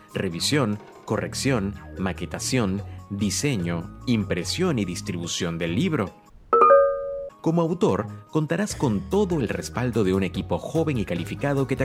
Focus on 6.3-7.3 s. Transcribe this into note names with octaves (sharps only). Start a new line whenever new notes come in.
A#4
A4
C#5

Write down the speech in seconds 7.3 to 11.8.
como autor, contarás con todo el respaldo de un equipo joven y calificado que te